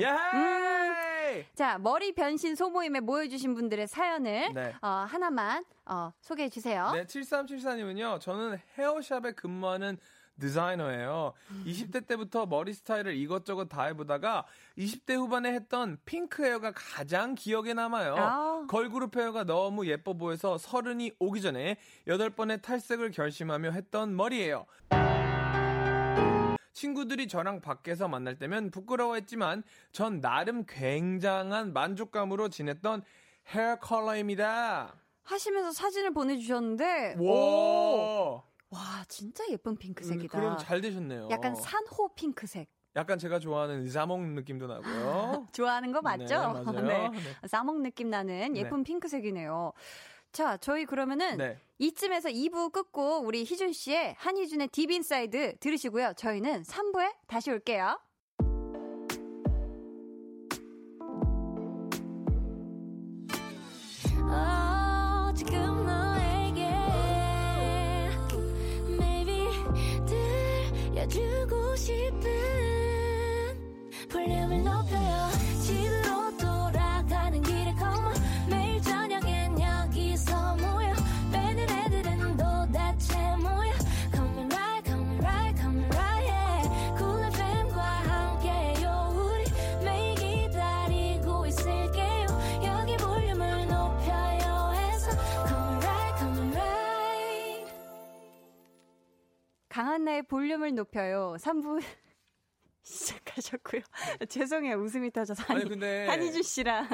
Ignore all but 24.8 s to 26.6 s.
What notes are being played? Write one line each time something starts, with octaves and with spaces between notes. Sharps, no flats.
C2 C3 D#3 G3 F#4 F#5
G4 G5
G4 G5
G#2 F3 A#3 G#4 G#5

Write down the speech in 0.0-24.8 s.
예! 음. 자, 머리 변신 소모임에 모여주신 분들의 사연을 네. 어, 하나만 어, 소개해 주세요. 네, 7374님은요, 저는 헤어샵에 근무하는 디자이너예요. 20대 때부터 머리 스타일을 이것저것 다 해보다가 20대 후반에 했던 핑크 헤어가 가장 기억에 남아요. 아. 걸그룹 헤어가 너무 예뻐 보여서 서른이 오기 전에 8번의 탈색을 결심하며 했던 머리예요.